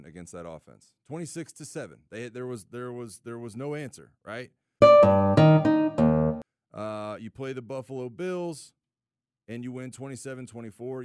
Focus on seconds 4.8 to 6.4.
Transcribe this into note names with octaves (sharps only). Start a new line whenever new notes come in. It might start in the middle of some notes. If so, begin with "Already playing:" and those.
D5
G2
D#3
D#4
D#2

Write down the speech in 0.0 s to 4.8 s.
against that offense. 26 to 7. They there was there was there was no answer, right?